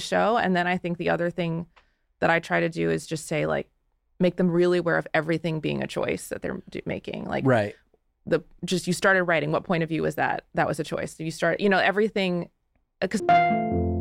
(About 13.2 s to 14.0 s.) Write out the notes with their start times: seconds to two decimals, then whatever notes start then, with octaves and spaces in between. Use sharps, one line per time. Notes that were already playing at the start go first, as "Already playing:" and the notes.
Already playing: F4
13.29 E3 F5
13.50 A3
13.71 F2